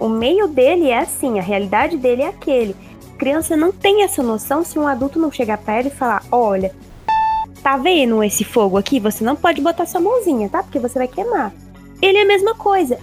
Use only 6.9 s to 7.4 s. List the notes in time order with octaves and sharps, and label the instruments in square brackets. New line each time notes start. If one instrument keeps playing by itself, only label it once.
[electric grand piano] A5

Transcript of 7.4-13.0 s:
tá vendo esse fogo aqui? Você não pode botar sua mãozinha, tá? Porque você vai queimar. Ele é a mesma coisa.